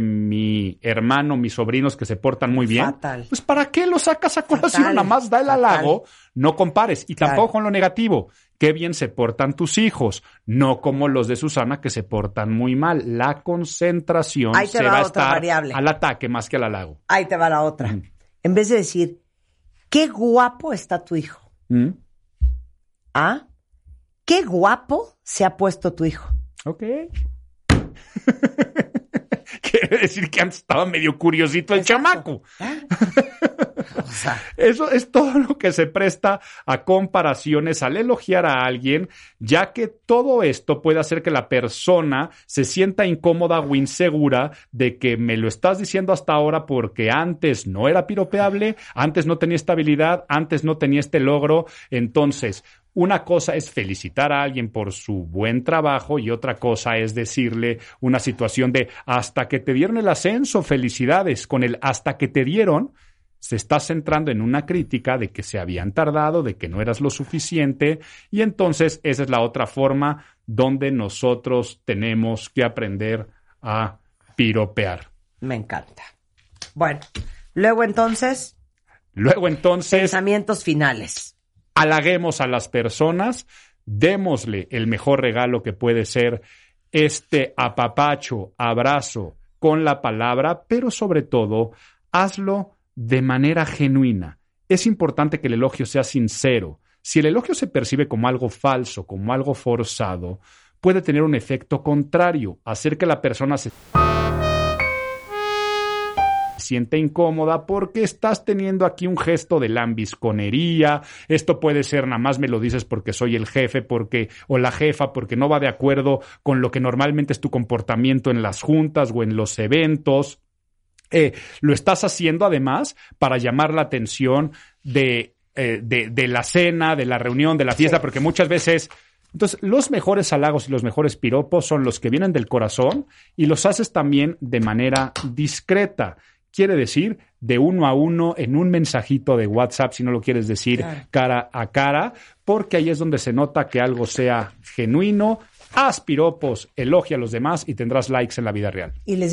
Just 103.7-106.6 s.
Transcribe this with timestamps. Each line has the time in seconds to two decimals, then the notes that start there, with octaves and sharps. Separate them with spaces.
103.95 D#1 A3 D#6
104.40 D#5
104.80 C5 C#7
105.29 G#4
106.17 G5